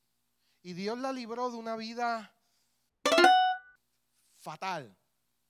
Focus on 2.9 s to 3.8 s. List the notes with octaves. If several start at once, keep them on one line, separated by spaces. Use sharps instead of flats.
D5
E5
F4
F#5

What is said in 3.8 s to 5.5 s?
fatal